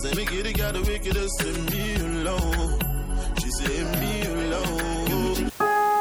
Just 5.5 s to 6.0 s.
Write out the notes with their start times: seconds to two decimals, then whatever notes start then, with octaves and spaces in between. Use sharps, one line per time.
5.60 G#4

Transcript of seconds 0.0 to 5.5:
say me get it, got the wickedest. Leave me alone. She said me alone.